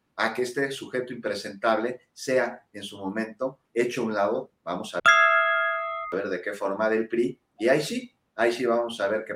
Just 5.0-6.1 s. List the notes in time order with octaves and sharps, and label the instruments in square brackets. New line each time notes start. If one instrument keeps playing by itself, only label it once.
[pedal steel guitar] E5 [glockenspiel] D#6 C7 [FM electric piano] F6 G#6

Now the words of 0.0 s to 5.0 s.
a que este sujeto impresentable sea en su momento hecho a un lado, vamos a